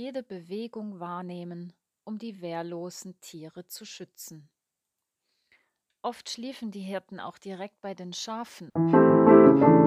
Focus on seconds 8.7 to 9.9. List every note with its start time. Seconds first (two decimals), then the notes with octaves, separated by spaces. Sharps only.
8.75 E3
8.93 A3 C4 E4 G4
9.10 E3
9.26 A3 C4 E4 G4
9.44 C#3
9.61 E3 A3 D4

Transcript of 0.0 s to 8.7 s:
jede Bewegung wahrnehmen, um die wehrlosen Tiere zu schützen. Oft schliefen die Hirten auch direkt bei den Schafen,